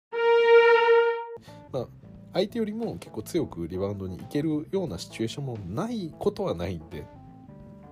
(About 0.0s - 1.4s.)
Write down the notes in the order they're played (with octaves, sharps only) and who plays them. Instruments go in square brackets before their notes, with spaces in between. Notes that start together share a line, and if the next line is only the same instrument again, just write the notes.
[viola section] A#4